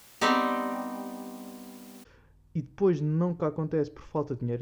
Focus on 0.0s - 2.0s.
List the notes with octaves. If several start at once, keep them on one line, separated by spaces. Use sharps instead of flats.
G3 B3 C4 D#4 G4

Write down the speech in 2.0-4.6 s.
E depois nunca acontece por falta de dinheiro.